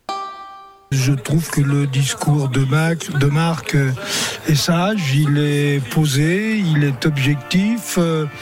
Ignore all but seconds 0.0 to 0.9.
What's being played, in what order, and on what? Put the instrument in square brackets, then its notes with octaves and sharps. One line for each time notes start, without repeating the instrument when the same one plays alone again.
[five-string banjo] G4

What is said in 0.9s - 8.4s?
je trouve que le discours de Marc, de Marc est sage, il est posé, il est objectif,